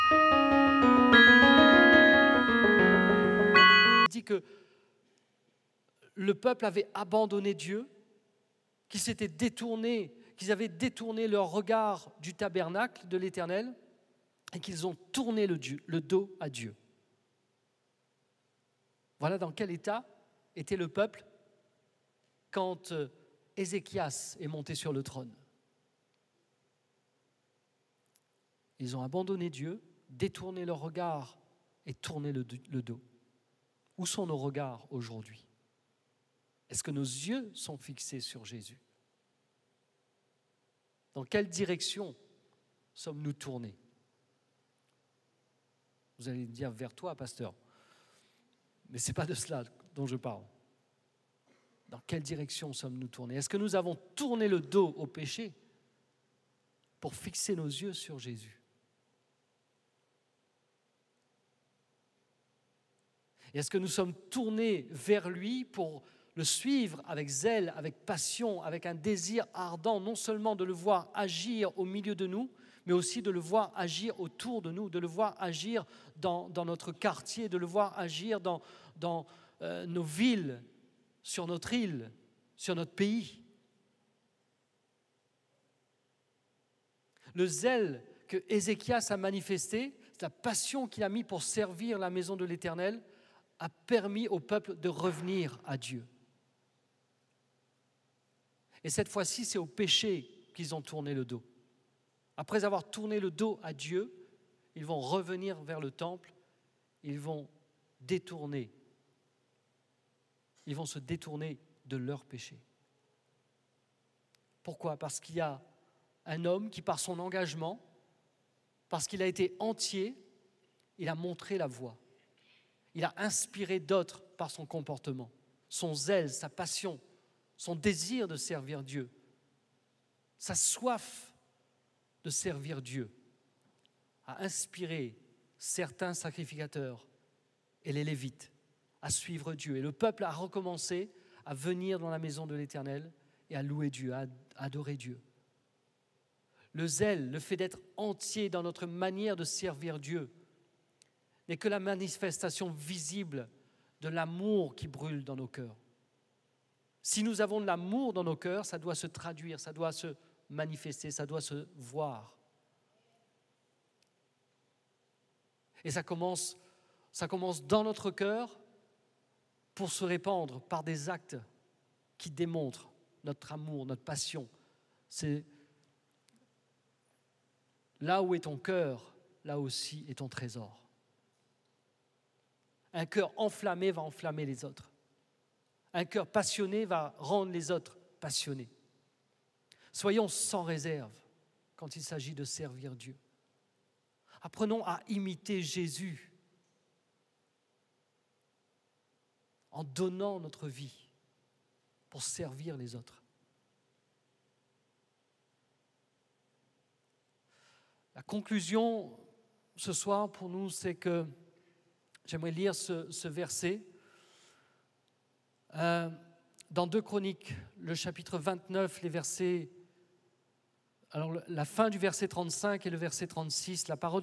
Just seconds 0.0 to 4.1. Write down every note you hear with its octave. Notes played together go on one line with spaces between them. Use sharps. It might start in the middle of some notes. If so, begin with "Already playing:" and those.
Already playing: D#6 A#6 D#7
D#4
C#4
C#4
C#4
B3
B3
A#3 F6 G#6 B6
B3
C#4
D#4
F4
D#4
C#4
B3
A#3
G#3
F#3
G#3
G#3
F#3
G#3
F#3 C#6 F#6 B6 F#7
G#3
A#3